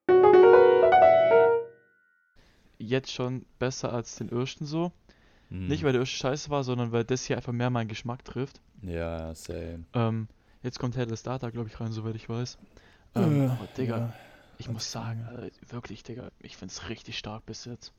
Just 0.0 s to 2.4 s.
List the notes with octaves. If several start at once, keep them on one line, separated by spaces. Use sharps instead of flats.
F#4
G#4
F#4
A#4
B4
E5
F#5
E5
A#4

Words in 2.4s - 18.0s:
jetzt schon besser als den ersten so. Mhm. Nicht, weil der erste scheiße war, sondern weil das hier einfach mehr meinen Geschmack trifft. Ja, same. Ähm, jetzt kommt Headless Data, glaube ich, rein, soweit ich weiß. Ähm, Äh, aber Digga, ja. ich muss sagen, Alter, wirklich, Digga, ich finde es richtig stark bis jetzt.